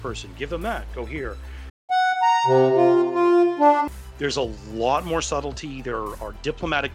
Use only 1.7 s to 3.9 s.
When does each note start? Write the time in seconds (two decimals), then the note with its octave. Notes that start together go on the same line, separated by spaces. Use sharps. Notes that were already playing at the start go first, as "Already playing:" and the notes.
1.91 F#5
2.22 A#5
2.46 C3
2.77 F4
3.15 F4
3.59 D4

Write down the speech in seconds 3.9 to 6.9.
there's a lot more subtlety. There are diplomatic